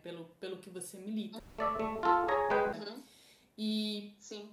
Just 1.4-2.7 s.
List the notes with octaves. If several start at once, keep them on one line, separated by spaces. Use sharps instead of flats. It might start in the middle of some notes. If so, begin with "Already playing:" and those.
A3 D5 E5
A3
F4 A4
G#4 C#5 G#5 A#5
G#3 G#4 B4 G5